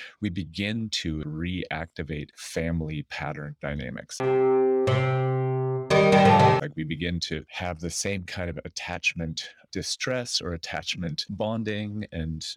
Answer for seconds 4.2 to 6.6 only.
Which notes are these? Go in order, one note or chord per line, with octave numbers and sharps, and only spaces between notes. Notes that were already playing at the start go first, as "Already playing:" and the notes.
Already playing: C3
C3
D#3 G3
D#3 G3
D3 F3
C3 D#3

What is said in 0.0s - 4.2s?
we begin to reactivate family pattern dynamics.